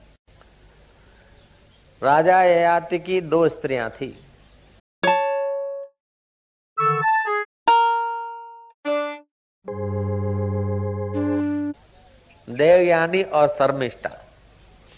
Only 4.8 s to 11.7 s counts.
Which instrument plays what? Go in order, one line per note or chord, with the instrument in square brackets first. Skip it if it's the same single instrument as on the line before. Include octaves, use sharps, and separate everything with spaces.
[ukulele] C#5 A5
[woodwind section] D3 D#3 A4 C#6 E6
A5
G#4
[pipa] A#4
[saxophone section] D4
[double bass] G2 [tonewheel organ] G#4 C5
[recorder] D4